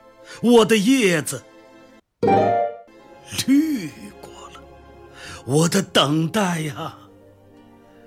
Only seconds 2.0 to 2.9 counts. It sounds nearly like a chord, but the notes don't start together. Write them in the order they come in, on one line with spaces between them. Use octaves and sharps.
A#4 G5 D5 D#5 F5